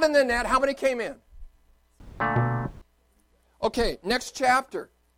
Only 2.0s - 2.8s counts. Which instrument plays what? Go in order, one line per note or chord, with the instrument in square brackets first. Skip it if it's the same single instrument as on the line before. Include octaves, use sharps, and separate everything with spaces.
[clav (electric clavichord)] A#2 D3 A3
[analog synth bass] B2